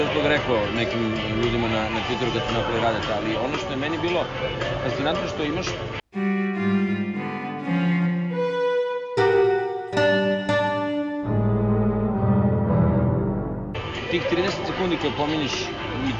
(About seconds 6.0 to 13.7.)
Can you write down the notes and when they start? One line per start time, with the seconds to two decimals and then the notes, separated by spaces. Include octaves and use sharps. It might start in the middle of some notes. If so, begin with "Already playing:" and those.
6.14 G3 F#4
6.55 G#2 G3 F4
7.15 D3 B3
7.62 F3 C#4
8.32 B4
9.17 F#4 G4 A#4
9.93 G3 D4
10.49 D4
11.24 G1 A2 G#3
12.14 F2 G#2 B2 G3
12.65 F1 B1 E2 E3 G3
13.01 G1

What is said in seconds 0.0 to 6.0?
ostalog rekao nekim ljudima na, na Twitteru kad su napali radeta, ali ono što je meni bilo fascinantno što imaš